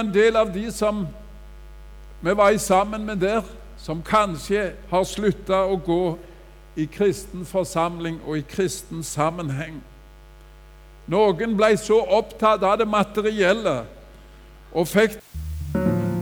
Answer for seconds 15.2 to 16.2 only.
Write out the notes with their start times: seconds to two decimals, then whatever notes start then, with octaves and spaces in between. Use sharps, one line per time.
15.34 D#2
15.61 D3
15.75 F#3
15.86 A2 F3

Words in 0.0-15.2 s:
en del av de som vi var sammen med der, som kanskje har slutta å gå i kristen forsamling og i kristen sammenheng. Noen ble så opptatt av det materielle og fikk